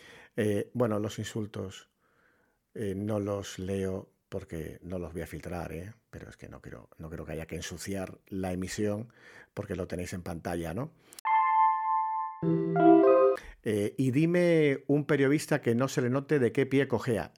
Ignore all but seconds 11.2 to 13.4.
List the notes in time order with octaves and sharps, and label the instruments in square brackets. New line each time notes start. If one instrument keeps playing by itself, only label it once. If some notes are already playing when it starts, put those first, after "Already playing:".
[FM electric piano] A5 C6
[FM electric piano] E3 [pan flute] G4
[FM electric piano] E4 F5
C5 D#6